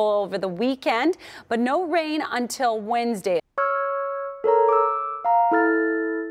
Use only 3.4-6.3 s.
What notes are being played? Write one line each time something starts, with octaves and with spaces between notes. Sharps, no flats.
C#5 C#6 E6 F6 G#6
A4 A#4 C#5 A#5
D6 E6
F5 A#5
E4 A4 F6 A6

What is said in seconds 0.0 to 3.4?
over the weekend, but no rain until Wednesday,